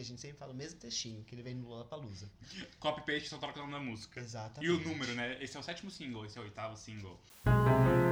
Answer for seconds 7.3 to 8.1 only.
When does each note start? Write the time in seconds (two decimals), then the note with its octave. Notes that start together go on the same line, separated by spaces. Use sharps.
7.46 B1 B2 G#3
7.66 C3
7.86 F3